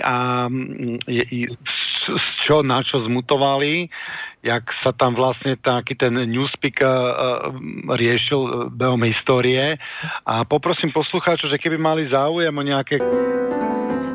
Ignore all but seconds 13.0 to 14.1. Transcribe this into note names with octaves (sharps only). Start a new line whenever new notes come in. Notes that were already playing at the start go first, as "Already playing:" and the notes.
Already playing: A1 G2 E3 B3 F#4 G4 B4
C4
D4
A3
B3
F#2 E3 C4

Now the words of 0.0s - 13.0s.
a mm, z čo na čo zmutovali, jak sa tam vlastne taký ten newspeak uh, riešil behom histórie. A poprosím poslucháčov, že keby mali záujem o nejaké